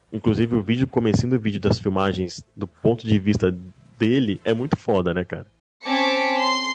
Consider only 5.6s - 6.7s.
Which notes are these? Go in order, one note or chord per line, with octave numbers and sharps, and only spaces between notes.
C4 C#4 A5 D6 B6 C#7
C6 C7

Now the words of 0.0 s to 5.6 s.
Inclusive, o vídeo, começando do vídeo das filmagens, do ponto de vista dele é muito foda, né, cara?